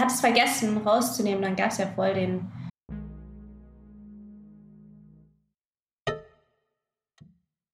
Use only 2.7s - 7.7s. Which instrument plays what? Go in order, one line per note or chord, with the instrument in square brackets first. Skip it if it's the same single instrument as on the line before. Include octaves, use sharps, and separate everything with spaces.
[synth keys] B1 D#3 G#3
[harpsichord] A4 D#5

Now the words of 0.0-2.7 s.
Ja, hat es vergessen rauszunehmen. Dann gab es ja voll den,